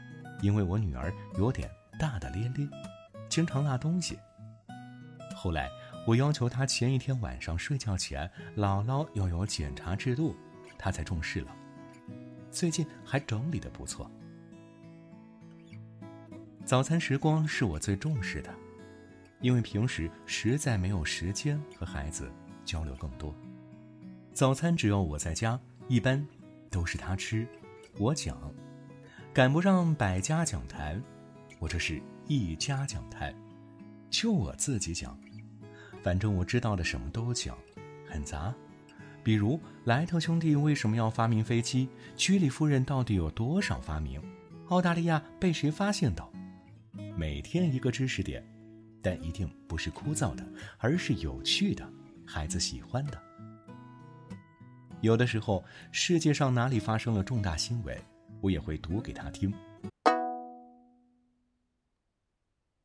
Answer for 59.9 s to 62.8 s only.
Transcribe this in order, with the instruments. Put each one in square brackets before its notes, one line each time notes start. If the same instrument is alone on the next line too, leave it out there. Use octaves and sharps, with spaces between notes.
[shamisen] B3 E4 F#4